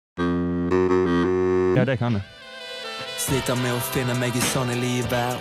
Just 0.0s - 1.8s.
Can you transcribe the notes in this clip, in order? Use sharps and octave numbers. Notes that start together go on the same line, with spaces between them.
F2
F#2
F#2
F2
F#2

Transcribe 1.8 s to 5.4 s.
Ja, det kan jeg. Sliter med å finne meg i sånn i livet.